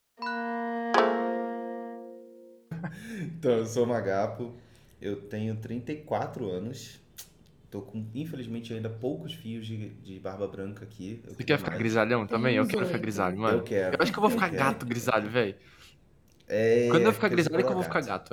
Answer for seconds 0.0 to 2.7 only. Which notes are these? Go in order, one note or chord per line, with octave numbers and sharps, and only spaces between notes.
A#3 B5 F#6
G#3 A3 F4 C5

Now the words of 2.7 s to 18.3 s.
então, eu sou Magapo, eu tenho 34 anos. Tô com, infelizmente, ainda poucos fios de, de barba branca aqui. Eu Você quer ficar mais. grisalhão também? Eu quero ficar grisalho, mano. Eu quero. Eu acho que eu vou ficar quero. gato grisalho, velho. É, Quando eu ficar grisalho é que eu vou ficar gato.